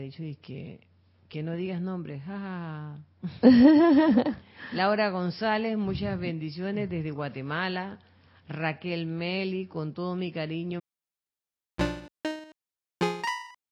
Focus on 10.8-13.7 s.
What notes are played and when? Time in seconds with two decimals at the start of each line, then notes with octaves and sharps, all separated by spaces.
11.78 B1 F3 D4
12.25 D#4
13.01 F3 G#4
13.24 A#5 B5